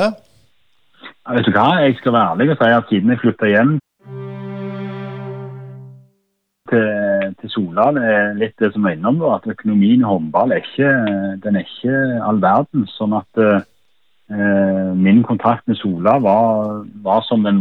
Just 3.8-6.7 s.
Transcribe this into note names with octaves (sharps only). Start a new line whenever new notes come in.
C3 G3